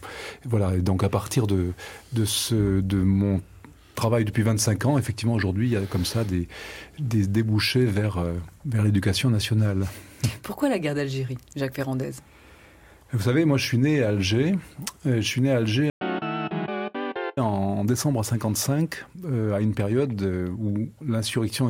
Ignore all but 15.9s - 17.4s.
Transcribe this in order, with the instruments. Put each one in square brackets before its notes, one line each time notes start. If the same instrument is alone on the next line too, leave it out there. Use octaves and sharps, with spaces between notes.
[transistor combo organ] F#3 A3 C#4 D#4 F4 F#4
D#3 A3 E4 F#5 E6
D#3 E3 F#3 G#3
G#3 F#4 D5
B3 D4 G4
F4 G4 A4 C5